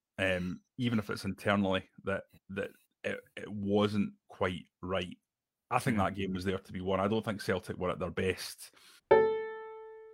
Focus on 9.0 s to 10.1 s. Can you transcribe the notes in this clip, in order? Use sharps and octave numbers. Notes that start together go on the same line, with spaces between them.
A4